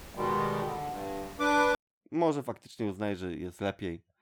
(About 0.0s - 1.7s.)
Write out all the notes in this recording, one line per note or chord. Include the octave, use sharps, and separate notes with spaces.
B2 D#3 G3 G#3
D3
G2
D4 B4 D6